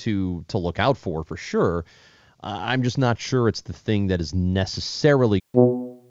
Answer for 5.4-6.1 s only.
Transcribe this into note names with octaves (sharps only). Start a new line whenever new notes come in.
B2